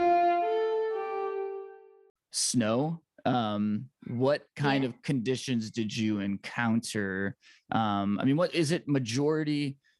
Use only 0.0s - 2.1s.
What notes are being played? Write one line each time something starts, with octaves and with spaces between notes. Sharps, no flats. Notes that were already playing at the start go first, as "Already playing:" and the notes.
Already playing: F4
A4
G4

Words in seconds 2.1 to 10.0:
snow. Um, what kind Yeah. of conditions did you encounter? Um, I mean, what is it? Majority